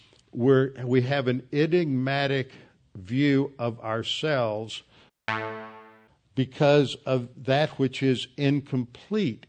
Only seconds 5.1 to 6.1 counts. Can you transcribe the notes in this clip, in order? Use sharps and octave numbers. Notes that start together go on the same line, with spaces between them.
A2